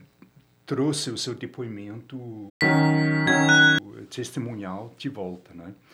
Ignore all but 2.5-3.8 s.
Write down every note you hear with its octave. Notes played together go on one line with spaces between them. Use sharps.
D#3 F#3 C#4 B6
D#3 F#3 C#4 G#6
F#6